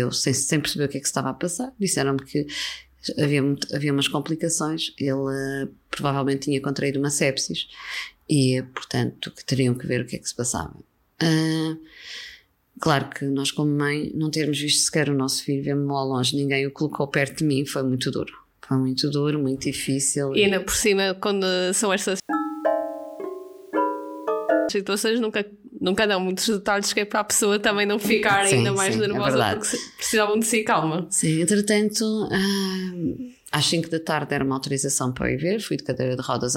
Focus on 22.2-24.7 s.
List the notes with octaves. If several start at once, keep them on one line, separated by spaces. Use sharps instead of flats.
D4 D#4 E6
C#5 D#5 E5 G#5 C6
F#4 G4
D#4 G4 G#4 B4 C#5 B5
A4 D#5 A5 D6 D#6
D#4 B4 C5 D#5 E5